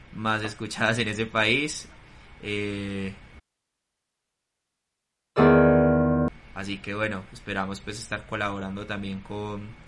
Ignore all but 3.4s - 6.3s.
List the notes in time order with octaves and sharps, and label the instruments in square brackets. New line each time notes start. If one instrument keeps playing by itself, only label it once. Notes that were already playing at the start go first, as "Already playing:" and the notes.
[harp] E2 D#3 G#4 D5 E6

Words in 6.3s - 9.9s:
así que bueno, esperamos pues estar colaborando también con